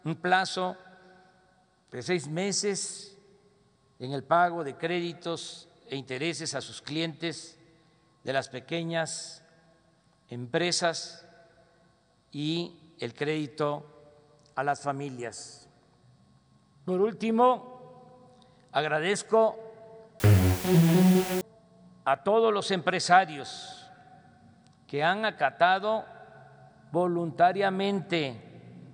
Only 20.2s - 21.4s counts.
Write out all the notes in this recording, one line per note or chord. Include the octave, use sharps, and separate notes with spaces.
G#2
F#2
F#3
E3
F#3
F#3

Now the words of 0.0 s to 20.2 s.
un plazo de seis meses en el pago de créditos e intereses a sus clientes de las pequeñas empresas y el crédito a las familias. Por último, agradezco